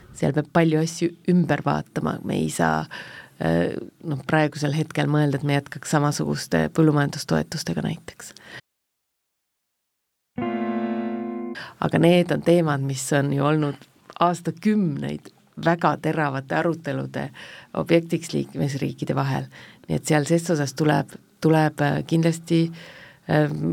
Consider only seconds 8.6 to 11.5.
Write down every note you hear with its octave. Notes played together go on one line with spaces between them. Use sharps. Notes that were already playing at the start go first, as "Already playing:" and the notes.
A#2 A3 B3 F4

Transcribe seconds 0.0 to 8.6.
seal peab palju asju ümber vaatama, me ei saa äh, noh, praegusel hetkel mõelda, et me jätkaks samasuguste põllumajandustoetustega näiteks.